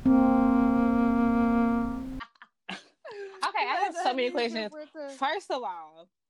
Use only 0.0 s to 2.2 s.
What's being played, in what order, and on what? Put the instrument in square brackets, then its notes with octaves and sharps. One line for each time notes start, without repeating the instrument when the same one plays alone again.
[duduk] A#3 [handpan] C4